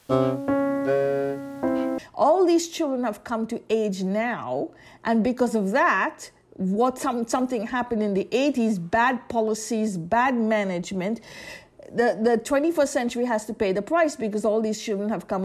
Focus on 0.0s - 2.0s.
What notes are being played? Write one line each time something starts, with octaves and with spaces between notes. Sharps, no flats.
C3 C#4
C#4
C#3
C4 E4